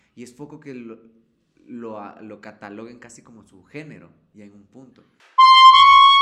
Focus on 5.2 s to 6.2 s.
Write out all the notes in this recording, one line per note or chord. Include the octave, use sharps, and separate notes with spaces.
C6
C#6